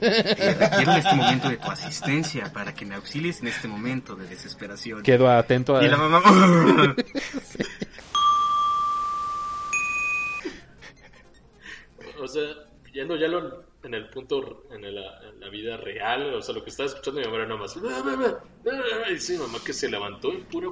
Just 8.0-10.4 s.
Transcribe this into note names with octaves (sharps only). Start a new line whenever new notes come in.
D6
D#7